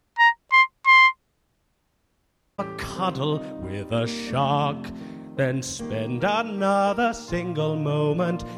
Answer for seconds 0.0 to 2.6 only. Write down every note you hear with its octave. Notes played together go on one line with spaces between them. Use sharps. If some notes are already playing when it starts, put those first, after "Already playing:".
A#5
C6
C6